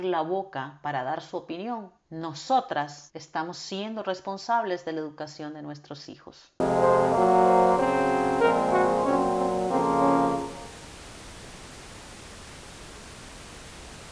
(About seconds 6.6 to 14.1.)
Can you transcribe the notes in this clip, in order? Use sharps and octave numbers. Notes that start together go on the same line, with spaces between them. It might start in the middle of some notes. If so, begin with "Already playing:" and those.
Already playing: F2 C3 F3 G#3
C5
A#2 F#3 A#3
C5
C#3 F#3 C4
A#2 F3 G#3 C4 A#4
F#4
A#2 F#3 C4 C#4
C4
F2 C#3 F3 A#3 C4
C#4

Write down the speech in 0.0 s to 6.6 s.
la boca para dar su opinión, nosotras estamos siendo responsables de la educación de nuestros hijos.